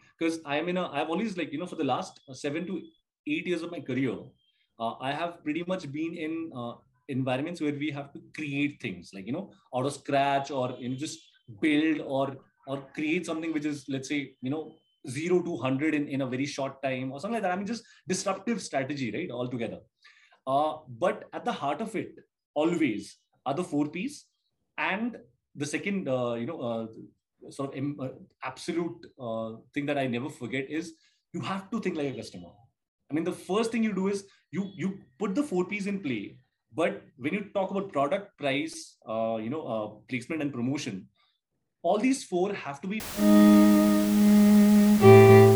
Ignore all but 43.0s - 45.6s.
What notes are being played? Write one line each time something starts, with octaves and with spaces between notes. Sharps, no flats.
G#3 D#4
G#3
A2 G4